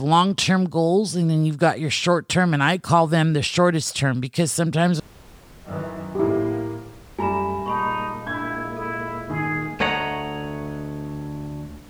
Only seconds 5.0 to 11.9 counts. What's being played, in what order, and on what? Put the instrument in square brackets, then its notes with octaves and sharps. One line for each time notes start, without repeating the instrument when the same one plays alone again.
[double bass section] F#2 D#3 E3
[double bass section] A2 A#3 [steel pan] E4 G4
[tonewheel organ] F#2 A3 [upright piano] G3 A#5 [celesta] G#5 B5 E7
[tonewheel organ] A#2 G#3 A#3 [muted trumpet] D#4 [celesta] A5 B5 C#6
[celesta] D4 [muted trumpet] E4 [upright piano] G6 G#6
[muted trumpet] E4 [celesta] A4
[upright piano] D#3 [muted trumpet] G#4
[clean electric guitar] D2 A3 C#5 D#5 F#5 A#5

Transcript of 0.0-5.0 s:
long-term goals and then you've got your short-term and I call them the shortest term because sometimes